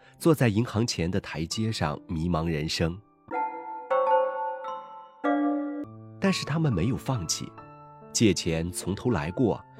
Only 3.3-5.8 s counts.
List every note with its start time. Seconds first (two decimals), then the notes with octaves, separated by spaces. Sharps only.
3.31 E4 B4 F#5 A5
3.90 C5 C#5 G5 A#5 C#6 E6
4.07 C5 A5
4.64 C6 E6
5.24 D4 B4 C#5 D5 F5 D6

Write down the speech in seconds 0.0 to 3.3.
坐在银行前的台阶上迷茫人生，